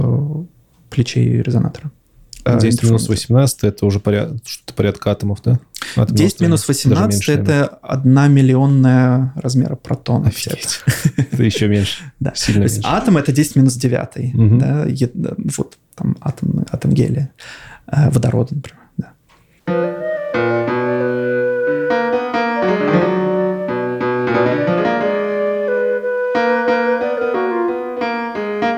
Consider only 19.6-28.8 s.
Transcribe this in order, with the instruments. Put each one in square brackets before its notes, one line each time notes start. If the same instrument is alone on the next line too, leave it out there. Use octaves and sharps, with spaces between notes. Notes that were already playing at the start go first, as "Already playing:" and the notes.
[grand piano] F3 [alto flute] B4
[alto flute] D5
D#5
D5
[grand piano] A#2 [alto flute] B4
[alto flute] D5
[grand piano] B2
[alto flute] D5
B4
[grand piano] D3
A#3
B3
A#3
[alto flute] D5
[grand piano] F#3
G#3
[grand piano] D3 [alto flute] D5
[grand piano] D#3
F3
[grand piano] F#3 [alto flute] D5
[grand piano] B2
B2
A#2
[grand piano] B2 [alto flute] D5
[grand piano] B2 [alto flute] D#5
[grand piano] D3
[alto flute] D5
[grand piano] F3
G#3
A#3
[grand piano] G#3 [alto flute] D5
[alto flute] B4
B4
[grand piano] A#3
A#3
[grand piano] B3 [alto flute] D5
[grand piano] B3 [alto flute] A#4
[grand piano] A#3 [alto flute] F#4
[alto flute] F4
[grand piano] B3
B3
A#3
G#3
A#3